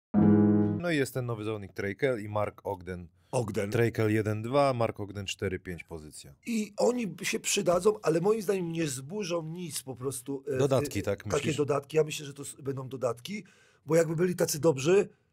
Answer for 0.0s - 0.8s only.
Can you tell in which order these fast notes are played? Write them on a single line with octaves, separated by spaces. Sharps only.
G#2 E3 G#3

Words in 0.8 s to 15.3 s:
No i jest ten nowy zawodnik Treikel i Mark Ogden. Ogden. Treikel 1-2, Mark Ogden 4-5 pozycja. I oni się przydadzą, ale moim zdaniem nie zburzą nic po prostu. e, Dodatki, e, tak Takie myślisz? dodatki. Ja myślę, że to będą dodatki, bo jakby byli tacy dobrzy,